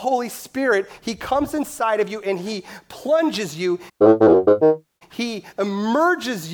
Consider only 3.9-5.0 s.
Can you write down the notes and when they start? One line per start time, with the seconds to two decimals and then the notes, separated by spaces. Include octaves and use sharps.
4.00 G#2
4.06 A2
4.20 A2
4.27 E2
4.33 F#2
4.47 G#2
4.61 D#3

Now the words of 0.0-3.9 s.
Holy Spirit, He comes inside of you and He plunges you,